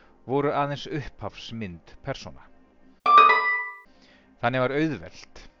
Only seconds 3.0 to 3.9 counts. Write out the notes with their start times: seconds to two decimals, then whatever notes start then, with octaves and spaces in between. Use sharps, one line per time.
3.06 D6
3.18 D#6
3.29 B5